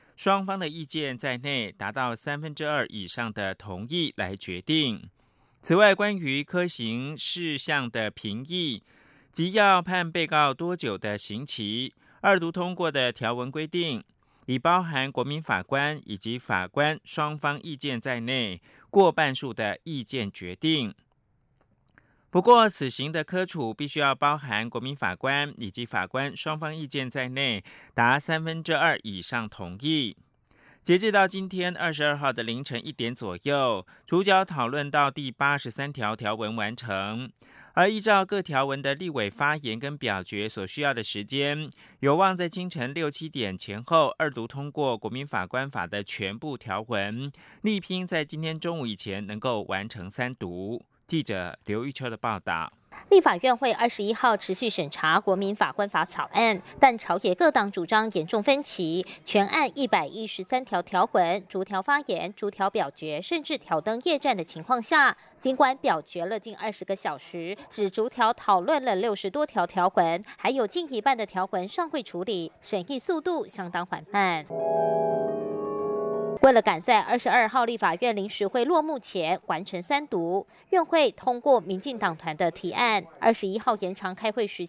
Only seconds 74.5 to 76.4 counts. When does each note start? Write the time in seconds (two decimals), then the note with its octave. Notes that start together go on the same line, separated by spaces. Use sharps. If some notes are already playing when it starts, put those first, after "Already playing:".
Already playing: C#3 E3 G3 A#3
74.59 G#5
74.76 G5
74.85 G#5
74.94 G5
75.10 G2 D#3 G#3 C#4 E5
75.27 D#5
75.40 D5
75.51 C#5
75.65 D5
75.78 C#3 E3 G3 A#3 C#5
75.96 B4
76.13 A#4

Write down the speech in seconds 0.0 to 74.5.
双方的意见在内，达到三分之二以上的同意来决定。此外，关于科刑事项的评议。即要判被告多久的刑期？二读通过的条文规定，已包含国民法官以及法官双方意见在内，过半数的意见决定。不过，死刑的科处必须要包含国民法官以及法官双方意见在内，达三分之二以上同意。截至到今天二十二号的凌晨一点左右，主角讨论到第八十三条条文完成。而依照各条文的立委发言跟表决所需要的时间，有望在清晨六七点前后二读通过国民法官法的全部条文，力拼在今天中午以前能够完成三读。记者刘玉秋的报道。立法院会二十一号持续审查国民法官法草案，但朝野各党主张严重分歧，全案一百一十三条条文逐条发言、逐条表决，甚至挑灯夜战的情况下，尽管表决了近二十个小时，只逐条讨论了六十多条条文，还有近一半的条文尚未处理，审议速度相当缓慢。